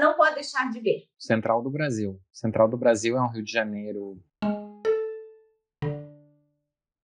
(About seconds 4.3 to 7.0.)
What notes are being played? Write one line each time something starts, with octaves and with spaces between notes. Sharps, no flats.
G#3
A4
D3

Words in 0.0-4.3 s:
não pode deixar de ver. Central do Brasil. Central do Brasil é um Rio de Janeiro.